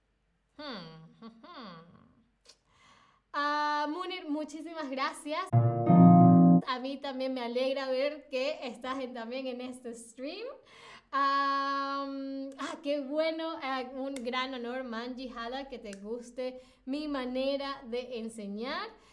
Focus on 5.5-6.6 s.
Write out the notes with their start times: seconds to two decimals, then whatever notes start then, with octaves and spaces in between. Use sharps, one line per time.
5.52 A#2
5.86 F3 C4 D#4
6.20 A#2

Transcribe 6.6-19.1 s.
A mí también me alegra ver que estás también en este stream. ah, qué bueno, eh, un gran honor, Manji Hada, que te guste mi manera de enseñar.